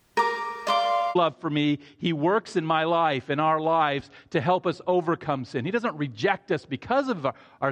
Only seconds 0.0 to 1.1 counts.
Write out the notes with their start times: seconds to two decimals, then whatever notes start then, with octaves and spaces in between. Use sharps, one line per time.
0.17 A#4 D6
0.67 D5 F5 C6 D6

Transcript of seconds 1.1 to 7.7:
love for me, he works in my life, in our lives, to help us overcome sin. He doesn't reject us because of our, our